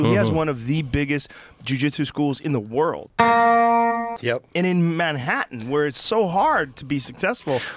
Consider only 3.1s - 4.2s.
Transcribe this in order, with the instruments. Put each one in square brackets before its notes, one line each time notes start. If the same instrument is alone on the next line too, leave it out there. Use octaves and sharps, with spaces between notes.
[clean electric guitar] A#3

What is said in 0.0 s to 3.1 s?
He has one of the biggest jiu-jitsu schools in the world.